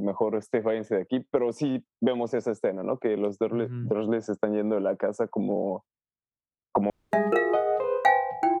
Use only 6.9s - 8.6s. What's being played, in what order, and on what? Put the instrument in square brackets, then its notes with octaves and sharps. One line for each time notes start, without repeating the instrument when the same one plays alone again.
[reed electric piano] G3 G#3 G#5 [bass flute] G#4 [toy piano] E5
[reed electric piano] F4 F#4 [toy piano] A#4 F5
[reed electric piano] D#5 F#5
B4 C5
[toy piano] F5 G5 G#5
[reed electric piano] E4 [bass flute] F4 [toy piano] G5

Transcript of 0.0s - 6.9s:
mejor este, váyanse de aquí. Pero sí vemos esa escena, ¿no? Que los Dursley, se están yendo de la casa como como